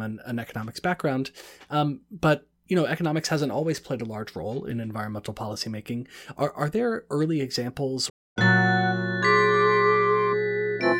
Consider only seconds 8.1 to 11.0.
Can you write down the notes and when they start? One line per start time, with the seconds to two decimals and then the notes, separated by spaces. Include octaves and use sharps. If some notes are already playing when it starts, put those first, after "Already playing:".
8.38 A#2 F#3 F#5 F#6 A6
9.23 G#4 C6 D6 G#6 B6
10.81 E3 A3 C4 F4 A6 D7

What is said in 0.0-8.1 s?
an, an economics background. Um, but you know, economics hasn't always played a large role in environmental policymaking. Are, are there early examples,